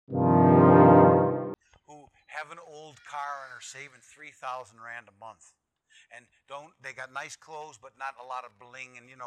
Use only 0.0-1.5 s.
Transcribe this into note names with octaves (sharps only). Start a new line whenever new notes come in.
G2 C3 D#3 F3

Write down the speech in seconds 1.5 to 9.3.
who have an old car and are saving 3,000 Rand a month, and don't, they got nice clothes, but not a lot of bling and, you know,